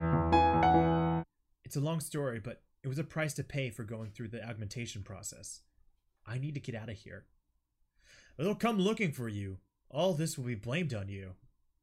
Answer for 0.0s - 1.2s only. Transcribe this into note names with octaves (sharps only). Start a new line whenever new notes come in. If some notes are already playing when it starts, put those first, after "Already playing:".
Already playing: E2 E3
E2
E3 G#5
E2
F#5
E3